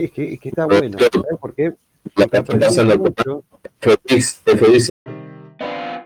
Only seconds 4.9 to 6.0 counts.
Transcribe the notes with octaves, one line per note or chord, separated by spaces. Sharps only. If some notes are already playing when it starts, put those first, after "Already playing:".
C3 D#3 G3
B3 C4 D4 F4 B4 D5